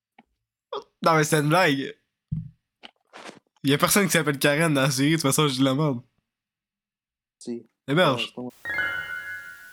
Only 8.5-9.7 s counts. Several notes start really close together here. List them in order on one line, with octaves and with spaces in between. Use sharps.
A#6 G#6 C7 F#6 F6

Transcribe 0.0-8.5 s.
Non, mais c'est une blague. Y'a personne qui s'appelle Karen dans la série, de toute façon, je dis la merde. C'est Héberge.